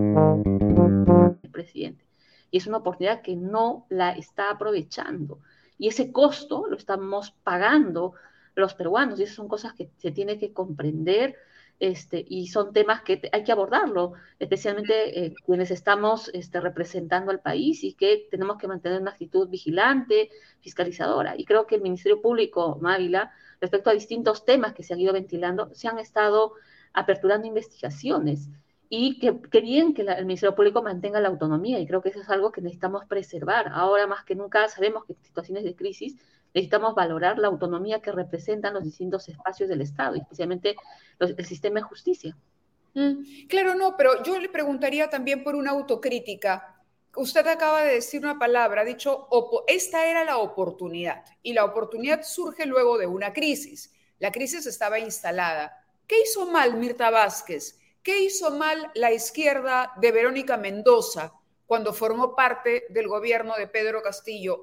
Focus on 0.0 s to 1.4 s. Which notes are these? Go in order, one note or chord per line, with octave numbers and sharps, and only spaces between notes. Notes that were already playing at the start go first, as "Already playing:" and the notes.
Already playing: G#2
D#3
G2
G#2
F2
G2 F3
G2 F3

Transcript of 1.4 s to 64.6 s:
el presidente. Y es una oportunidad que no la está aprovechando. Y ese costo lo estamos pagando los peruanos. Y esas son cosas que se tiene que comprender este, y son temas que hay que abordarlo, especialmente eh, quienes estamos este, representando al país y que tenemos que mantener una actitud vigilante, fiscalizadora. Y creo que el Ministerio Público, Mávila, respecto a distintos temas que se han ido ventilando, se han estado aperturando investigaciones y que, bien que el Ministerio Público mantenga la autonomía y creo que eso es algo que necesitamos preservar. Ahora más que nunca sabemos que en situaciones de crisis necesitamos valorar la autonomía que representan los distintos espacios del Estado, especialmente el sistema de justicia. Mm, claro, no, pero yo le preguntaría también por una autocrítica. Usted acaba de decir una palabra, ha dicho, esta era la oportunidad y la oportunidad surge luego de una crisis. La crisis estaba instalada. ¿Qué hizo mal Mirta Vázquez? ¿Qué hizo mal la izquierda de Verónica Mendoza cuando formó parte del gobierno de Pedro Castillo